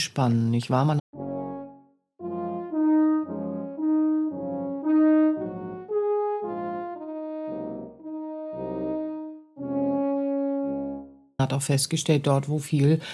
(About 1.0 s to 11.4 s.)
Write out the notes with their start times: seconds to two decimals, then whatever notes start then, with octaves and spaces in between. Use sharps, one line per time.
1.13 F#1 F#2 C#3 C#4
2.19 F#2 F3 G#3 F4
2.72 D#4
3.25 F#2 F3 G#3 C#4
3.78 D#4
4.30 G#1 F#2 C#3 F3 C#4
4.83 D#4
5.36 A#1 G#2 F#3 F#4
5.89 G#4
6.42 A#1 G#2 F3 G#3 F4
6.95 D#4
7.47 C#2 C3 F#3 A#3
8.00 D#4
8.53 C2 C3 F#3
9.58 F2 C3 F3 G#3 C#4
10.64 C#2 C#3 G#3